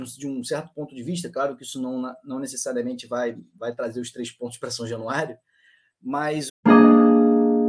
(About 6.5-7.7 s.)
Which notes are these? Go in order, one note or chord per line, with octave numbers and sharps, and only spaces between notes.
A#3 D4 G#4 D#5